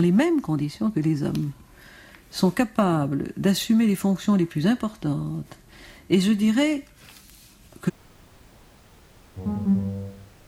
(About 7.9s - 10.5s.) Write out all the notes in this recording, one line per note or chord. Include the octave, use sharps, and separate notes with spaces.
F#2
G#3
G2
G3
G2